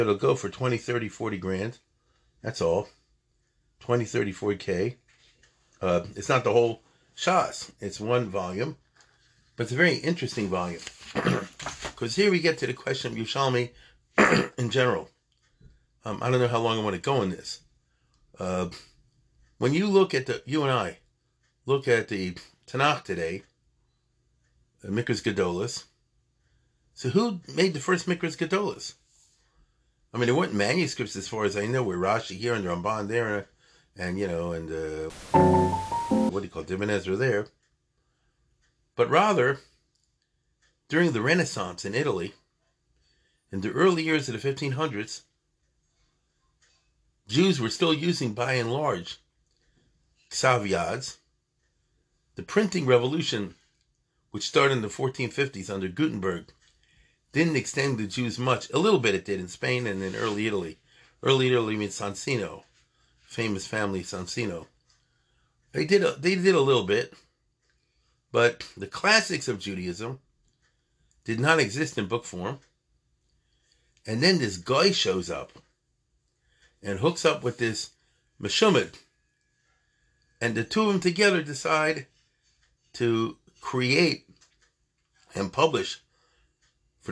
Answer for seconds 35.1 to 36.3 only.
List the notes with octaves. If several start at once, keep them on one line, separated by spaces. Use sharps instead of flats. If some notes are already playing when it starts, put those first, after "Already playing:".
F#2 D#3 F#3 C4 A5
A5
A5
A#5
F#3 A3 C4